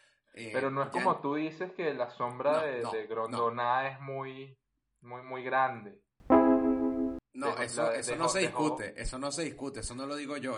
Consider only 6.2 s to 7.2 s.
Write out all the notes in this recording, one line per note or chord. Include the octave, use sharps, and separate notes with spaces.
C4 E4 G#4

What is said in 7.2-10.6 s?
No, eso, eso no se discute, eso no se discute, eso no lo digo yo,